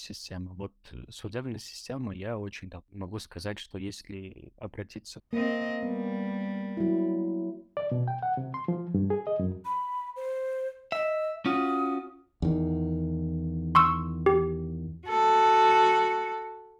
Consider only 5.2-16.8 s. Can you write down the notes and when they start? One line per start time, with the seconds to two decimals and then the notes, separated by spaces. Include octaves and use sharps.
5.33 A#3 C4 D#5
5.83 G3 B3
6.77 F#3 E4
7.77 D5
7.91 B2
8.08 G5
8.23 F#5
8.37 C3
8.54 C6
8.68 F3
8.94 G2
9.10 G#4
9.27 D#5
9.39 F#2
9.65 B5
10.16 C5
10.92 D#5 E5
11.46 C#4 F4 F#4 D#6
12.42 E2 D#3
13.75 C6 C#6 E6
14.26 G4
15.07 F#4 A4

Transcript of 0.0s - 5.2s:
системы. Вот э, судебная система, я очень да, могу сказать, что если обратиться